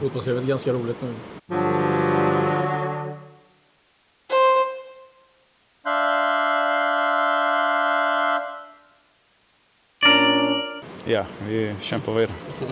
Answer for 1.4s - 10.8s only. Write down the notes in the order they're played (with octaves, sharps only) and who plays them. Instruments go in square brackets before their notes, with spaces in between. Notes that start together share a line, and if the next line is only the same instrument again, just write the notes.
[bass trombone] G2 [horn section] D3 F#3 [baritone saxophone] F3
[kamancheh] C5
[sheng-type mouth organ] D4 E5 F5 C6 F#6 G6
[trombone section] A#2 C#4 D4 [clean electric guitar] A#4 D5